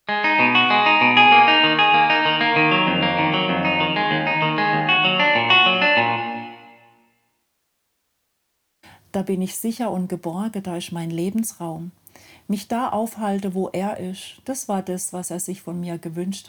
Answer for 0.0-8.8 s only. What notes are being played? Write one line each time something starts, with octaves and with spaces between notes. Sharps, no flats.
G#3
D#4
B2
F#4
G#3
D#4
B2
G#4
A#3
D#4
D#3
G#4
A#3
D#4
D#3
A#3
D#3
F#3
F2
A#3
D#3
F#3
F2
D#4
D#3
G#3
D#2
D#4
D#3
G#3
D#2
F#4
F#3
D4
A#2
F#4
F#3
D4
A#2